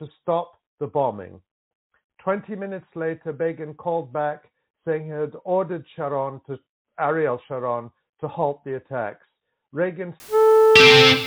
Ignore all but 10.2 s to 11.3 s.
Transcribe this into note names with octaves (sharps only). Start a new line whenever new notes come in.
A4
C4 G4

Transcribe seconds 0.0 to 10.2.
to stop the bombing. Twenty minutes later, Begin called back saying he had ordered Sharon to, Ariel Sharon to halt the attacks. Reagan